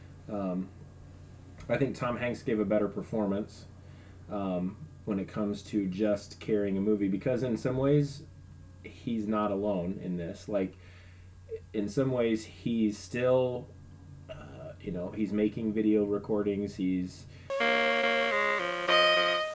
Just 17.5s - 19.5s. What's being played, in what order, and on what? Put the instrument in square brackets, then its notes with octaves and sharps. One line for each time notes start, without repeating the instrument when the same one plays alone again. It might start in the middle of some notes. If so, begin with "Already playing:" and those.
Already playing: [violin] C#5
[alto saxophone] A#3
A#3
G#3
F3
[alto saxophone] F3 [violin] D#5
[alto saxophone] F3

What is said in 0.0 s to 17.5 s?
Um, I think Tom Hanks gave a better performance um, when it comes to just carrying a movie because, in some ways, he's not alone in this. Like, in some ways he's still uh, you know he's making video recordings he's